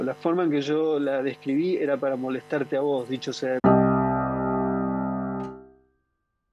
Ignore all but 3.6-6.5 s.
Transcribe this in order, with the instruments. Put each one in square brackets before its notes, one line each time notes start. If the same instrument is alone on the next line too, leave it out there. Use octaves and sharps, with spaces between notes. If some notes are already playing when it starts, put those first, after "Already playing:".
[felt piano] C2 G4 D#5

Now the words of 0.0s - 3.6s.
La forma en que yo la describí era para molestarte a vos, dicho sea de